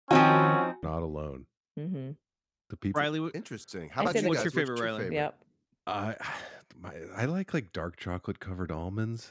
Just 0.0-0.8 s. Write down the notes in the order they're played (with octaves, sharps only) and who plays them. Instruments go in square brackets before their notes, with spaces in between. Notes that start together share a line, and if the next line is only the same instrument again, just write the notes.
[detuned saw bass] D#3 [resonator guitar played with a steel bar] F3 C4 D#4 [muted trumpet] C#4 [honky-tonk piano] F#4 G#5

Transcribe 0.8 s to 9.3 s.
not alone. hmm The people Riley, what- Interesting. How I about said you What's guys? your favorite, Riley? Yep. I, my, I like like dark chocolate covered almonds.